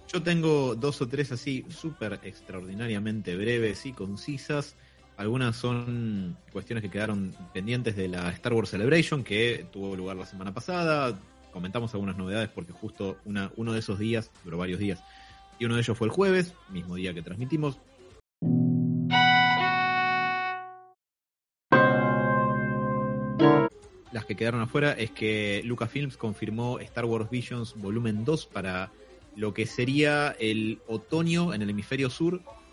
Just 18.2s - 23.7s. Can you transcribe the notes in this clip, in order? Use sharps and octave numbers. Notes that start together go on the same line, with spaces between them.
A1 B2
F#5 B5
F#4
C#2 B2 C#4 F#4 C5
D3 E4 A#4 C#5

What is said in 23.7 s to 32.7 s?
Las que quedaron afuera es que Lucasfilms confirmó Star Wars Visions Volumen 2 para lo que sería el otoño en el hemisferio sur